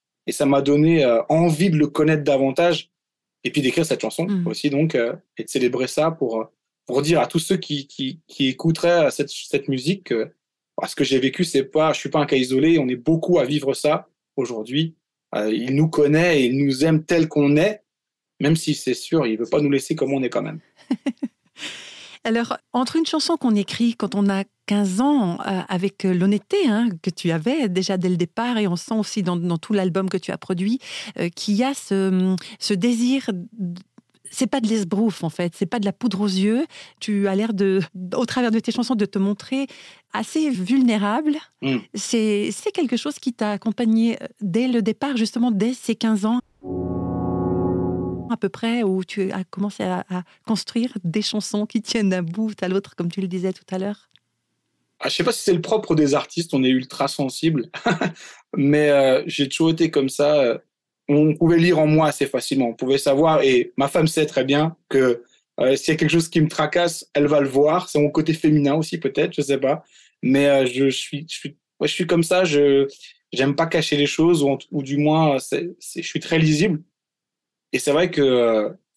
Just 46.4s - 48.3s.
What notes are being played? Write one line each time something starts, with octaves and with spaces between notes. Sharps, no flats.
G#1 F2 B2 C#4 F#4 G#4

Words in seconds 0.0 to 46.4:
et ça m'a donné euh, envie de le connaître davantage et puis d'écrire cette chanson mmh. aussi donc euh, et de célébrer ça pour pour dire à tous ceux qui qui, écouteraient cette cette musique que bah, ce que j'ai vécu c'est pas je suis pas un cas isolé on est beaucoup à vivre ça aujourd'hui. Euh, il nous connaît et il nous aime tel qu'on est même si c'est sûr il veut pas nous laisser comme on est quand même. Alors, entre une chanson qu'on écrit quand on a 15 ans, euh, avec euh, l'honnêteté hein, que tu avais déjà dès le départ, et on sent aussi dans, tout l'album que tu as produit, euh, qu'il y a ce, ce désir c'est pas de l'esbrouf en fait, c'est pas de la poudre aux yeux. Tu as l'air de, au travers de tes chansons, de te montrer assez vulnérable. Mm. C'est quelque chose qui t'a accompagné euh, dès le départ, justement dès ces 15 ans